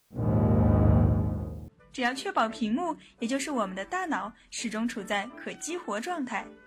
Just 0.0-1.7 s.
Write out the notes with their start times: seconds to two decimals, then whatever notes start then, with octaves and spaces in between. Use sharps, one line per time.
0.13 A#1 D#2 G#2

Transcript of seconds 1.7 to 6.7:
只要确保屏幕，也就是我们的大脑，始终处在可激活状态。